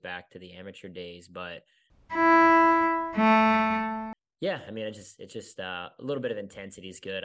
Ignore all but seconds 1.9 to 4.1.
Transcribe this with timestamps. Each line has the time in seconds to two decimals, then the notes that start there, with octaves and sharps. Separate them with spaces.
2.15 E4
3.16 A3